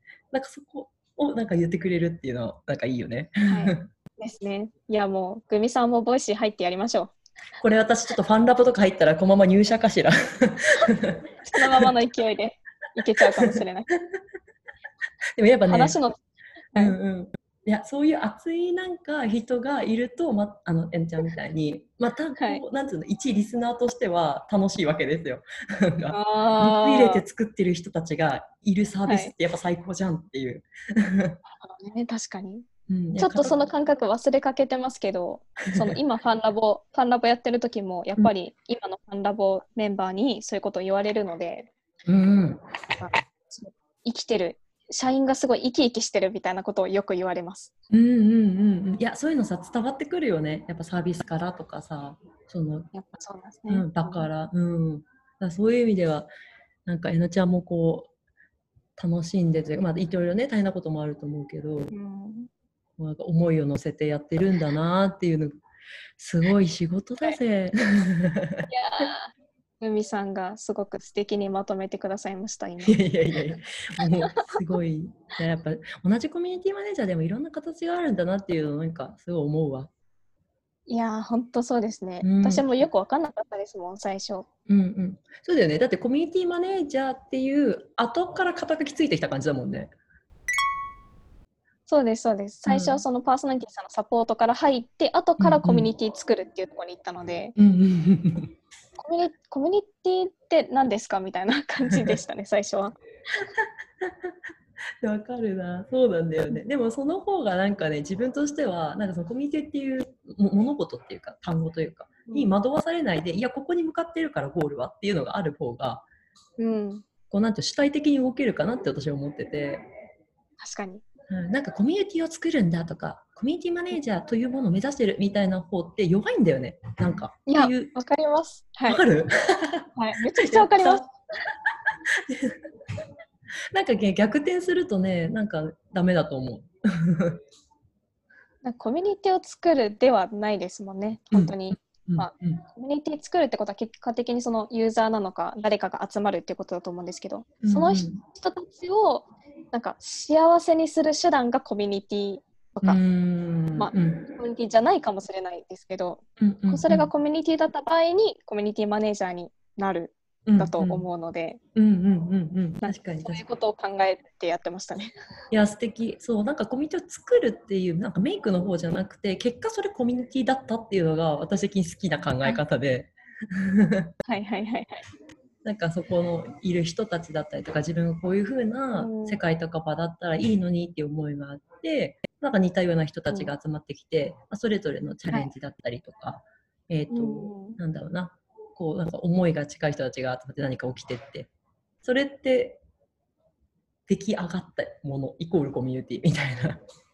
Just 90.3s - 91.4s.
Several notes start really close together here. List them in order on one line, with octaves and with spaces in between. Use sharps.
B6 C#7 C#6